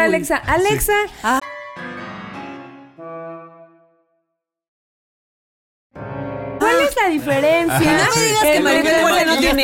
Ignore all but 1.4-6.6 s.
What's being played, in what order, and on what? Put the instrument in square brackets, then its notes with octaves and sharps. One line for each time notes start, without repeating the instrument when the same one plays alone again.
[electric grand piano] D5 B5 C#6 G#6 B6 C7
G1 F3 B3 G6 G#6
G1 C2 A2 D#5 C#7
C3 C#4 F4 G#5 E7
[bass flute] E3
[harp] C2 A2 [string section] C#3